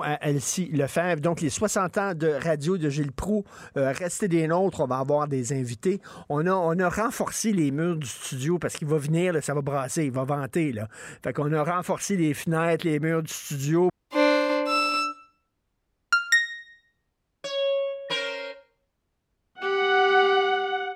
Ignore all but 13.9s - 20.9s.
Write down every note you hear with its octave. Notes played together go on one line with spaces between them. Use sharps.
D4 C5
E6
F6
A#6
C#5
C#4 A#4 C5
G4 F#5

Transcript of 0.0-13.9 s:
à Elsie Lefebvre. Donc, les 60 ans de radio de Gilles Proux, euh, restez des nôtres, on va avoir des invités. On a, on a renforcé les murs du studio parce qu'il va venir, là, ça va brasser, il va vanter. Là. Fait qu'on a renforcé les fenêtres, les murs du studio